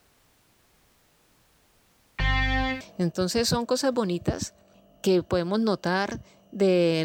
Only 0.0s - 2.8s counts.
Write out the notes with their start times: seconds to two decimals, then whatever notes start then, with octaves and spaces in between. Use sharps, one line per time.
2.20 G1 C4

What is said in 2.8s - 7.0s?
Entonces son cosas bonitas que podemos notar de